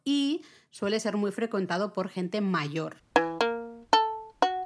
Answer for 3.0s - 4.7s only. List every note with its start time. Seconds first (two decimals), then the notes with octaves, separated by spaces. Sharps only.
3.16 E3
3.41 A#3
3.93 A4
4.42 F#4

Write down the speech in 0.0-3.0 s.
y suele ser muy frecuentado por gente mayor.